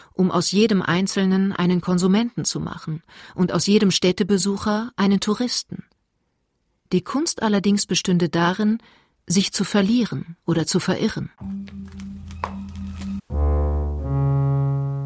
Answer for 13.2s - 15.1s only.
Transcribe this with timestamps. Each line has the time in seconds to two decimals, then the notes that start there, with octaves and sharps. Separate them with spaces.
13.32 D2
14.02 C#3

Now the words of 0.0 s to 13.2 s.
um aus jedem Einzelnen einen Konsumenten zu machen und aus jedem Städtebesucher einen Touristen. Die Kunst allerdings bestünde darin, sich zu verlieren oder zu verirren.